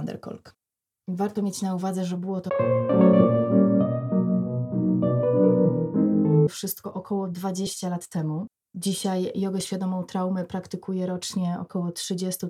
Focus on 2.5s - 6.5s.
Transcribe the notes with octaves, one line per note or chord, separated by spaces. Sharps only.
C#5
A#2 C5
F#3 A3 C#4 D5
C#5
D5
A#2
G3 A#3 C#4
B2 D#5
F#3 A#3
B2
F#3 A#3 D#4
B2 D5
B4
F#3 B3 D4
A#4
E3
G#3 C4 D#4
D#3 A4